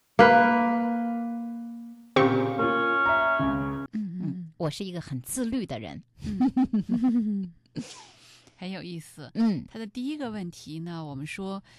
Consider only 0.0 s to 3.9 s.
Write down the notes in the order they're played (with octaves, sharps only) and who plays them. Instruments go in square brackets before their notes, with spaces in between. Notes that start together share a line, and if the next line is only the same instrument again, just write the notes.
[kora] A#3 B4
[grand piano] A#2 C#3 [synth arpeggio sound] C4 G4 C#6
[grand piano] A#3 F4 [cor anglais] C#4
[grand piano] E5 A#5
C#2 C#3